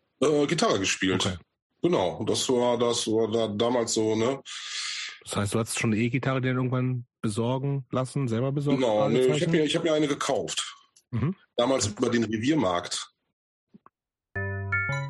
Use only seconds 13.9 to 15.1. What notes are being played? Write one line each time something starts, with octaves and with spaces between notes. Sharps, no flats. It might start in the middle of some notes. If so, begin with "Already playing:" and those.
G2 A6
F6 A6 C#7
C#3 B5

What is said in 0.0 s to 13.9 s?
Äh, Gitarre gespielt. Okay. Genau, das war das war da damals so, ne? Das heißt, du hast schon eine E-Gitarre dir irgendwann besorgen lassen, selber besorgen? Genau, nee, ich habe mir, ich hab mir eine gekauft. Mhm. Damals über den Reviermarkt.